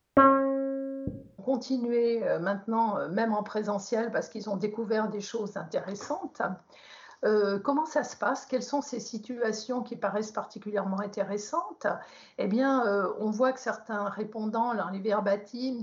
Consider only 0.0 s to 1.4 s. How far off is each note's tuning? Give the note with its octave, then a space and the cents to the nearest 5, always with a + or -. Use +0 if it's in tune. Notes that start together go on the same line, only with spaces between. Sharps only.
C#4 -40